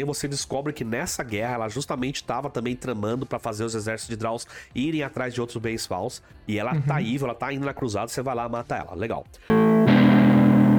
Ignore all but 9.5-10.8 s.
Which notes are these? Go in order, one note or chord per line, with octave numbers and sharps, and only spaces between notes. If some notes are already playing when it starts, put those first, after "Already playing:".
Already playing: E3 A3 E4 A4
C3 G#3 B3 D4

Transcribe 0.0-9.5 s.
e você descobre que nessa guerra ela justamente tava também tramando para fazer os exércitos de Draws irem atrás de outros bens falsos, e ela tá uhum. tá evil, ela tá indo na cruzada, você vai lá mata ela, legal.